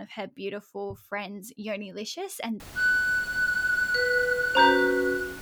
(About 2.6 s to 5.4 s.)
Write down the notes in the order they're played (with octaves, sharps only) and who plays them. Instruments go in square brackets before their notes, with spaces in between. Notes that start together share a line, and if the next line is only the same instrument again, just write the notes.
[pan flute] F#6
[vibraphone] B4
[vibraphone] C#4 F#4 B4 [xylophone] C5 A#5 G6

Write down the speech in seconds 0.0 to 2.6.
of her beautiful friends, Yoni Licious, and